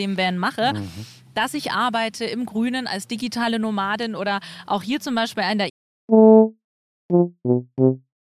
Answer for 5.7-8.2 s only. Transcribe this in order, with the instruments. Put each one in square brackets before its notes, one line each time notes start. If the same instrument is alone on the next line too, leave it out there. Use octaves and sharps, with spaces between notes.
[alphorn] A3
F3
B2
C3